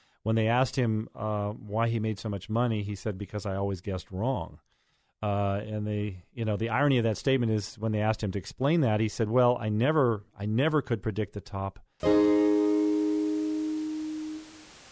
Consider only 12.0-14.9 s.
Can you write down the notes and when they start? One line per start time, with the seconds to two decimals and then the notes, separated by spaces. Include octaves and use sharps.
12.03 D#4 G#4 C5 D#5